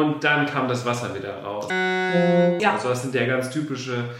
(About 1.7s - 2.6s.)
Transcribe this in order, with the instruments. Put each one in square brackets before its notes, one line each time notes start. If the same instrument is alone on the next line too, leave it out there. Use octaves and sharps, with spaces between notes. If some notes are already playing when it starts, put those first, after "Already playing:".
Already playing: [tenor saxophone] F#3
[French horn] F3